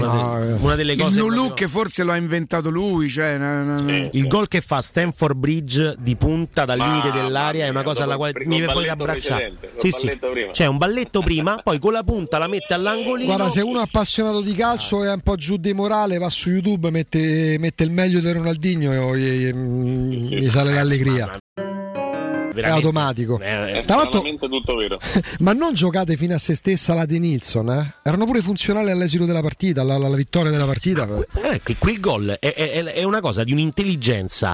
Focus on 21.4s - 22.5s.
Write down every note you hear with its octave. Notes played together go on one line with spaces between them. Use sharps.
G3
C#4
D#3
C5